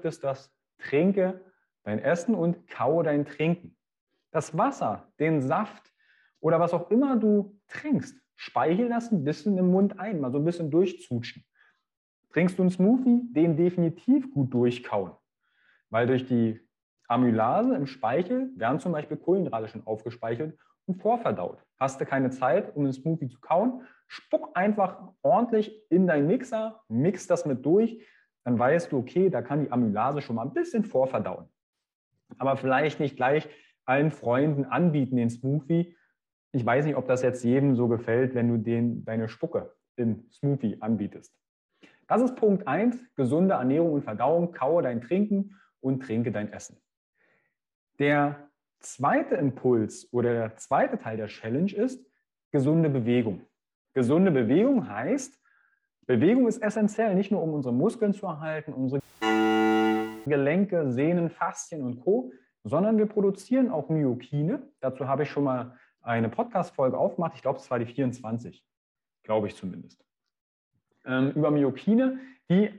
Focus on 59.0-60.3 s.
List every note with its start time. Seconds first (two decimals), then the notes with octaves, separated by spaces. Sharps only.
59.22 A2